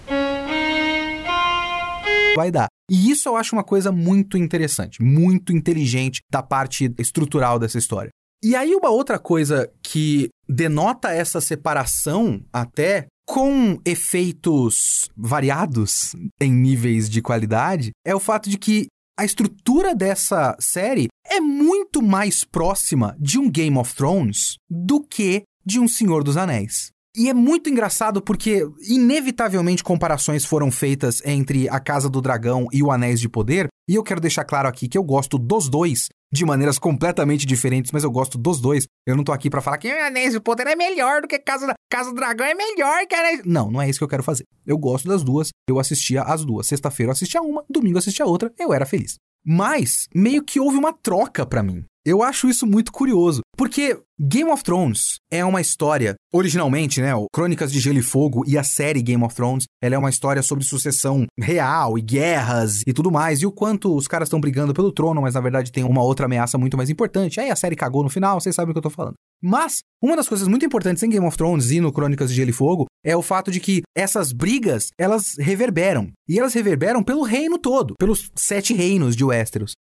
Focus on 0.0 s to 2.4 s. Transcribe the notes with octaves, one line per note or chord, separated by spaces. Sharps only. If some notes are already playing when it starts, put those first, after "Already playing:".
C#4
D#4
F4
G#4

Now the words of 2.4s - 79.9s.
vai dar. E isso eu acho uma coisa muito interessante, muito inteligente da parte estrutural dessa história. E aí, uma outra coisa que denota essa separação até com efeitos variados em níveis de qualidade é o fato de que a estrutura dessa série é muito mais próxima de um Game of Thrones do que de um Senhor dos Anéis. E é muito engraçado porque, inevitavelmente, comparações foram feitas entre A Casa do Dragão e o Anéis de Poder, e eu quero deixar claro aqui que eu gosto dos dois de maneiras completamente diferentes, mas eu gosto dos dois. Eu não tô aqui para falar que Anéis de Poder é melhor do que Casa, da... Casa do Dragão é melhor que Anéis... Não, não é isso que eu quero fazer. Eu gosto das duas, eu assistia as duas. Sexta-feira eu assistia uma, domingo eu assistia a outra, eu era feliz. Mas meio que houve uma troca para mim. Eu acho isso muito curioso, porque Game of Thrones é uma história, originalmente, né, o Crônicas de Gelo e Fogo e a série Game of Thrones, ela é uma história sobre sucessão real e guerras e tudo mais, e o quanto os caras estão brigando pelo trono, mas na verdade tem uma outra ameaça muito mais importante. Aí a série cagou no final, vocês sabem o que eu tô falando. Mas uma das coisas muito importantes em Game of Thrones e no Crônicas de Gelo e Fogo é o fato de que essas brigas, elas reverberam. E elas reverberam pelo reino todo, pelos sete reinos de Westeros.